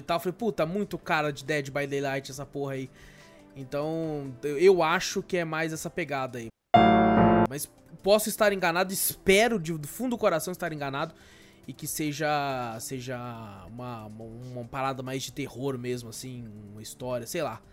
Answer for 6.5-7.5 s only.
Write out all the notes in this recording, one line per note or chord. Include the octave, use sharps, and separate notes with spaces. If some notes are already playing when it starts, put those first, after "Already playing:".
A1 A2 F#3 F5
A#1 A2 F3